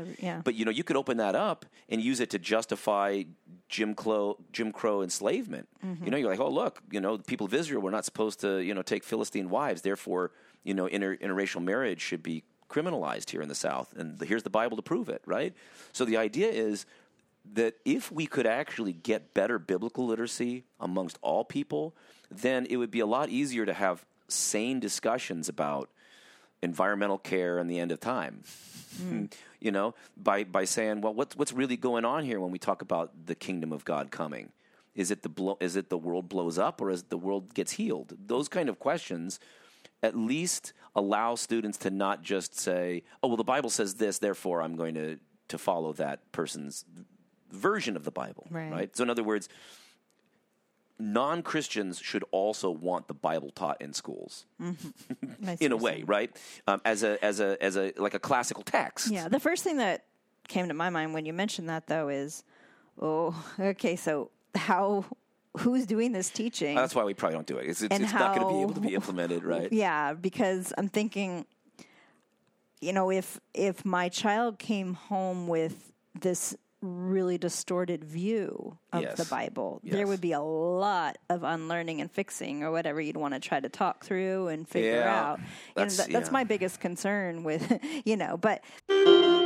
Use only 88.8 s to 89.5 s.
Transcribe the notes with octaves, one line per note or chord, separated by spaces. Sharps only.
G4
F4
F4